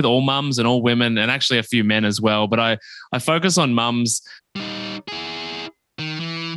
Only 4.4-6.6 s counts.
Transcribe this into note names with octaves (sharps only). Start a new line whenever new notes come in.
G3 D#4
E4 G#4
D#3
E3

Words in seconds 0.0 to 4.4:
with all mums and all women and actually a few men as well, but I I focus on mums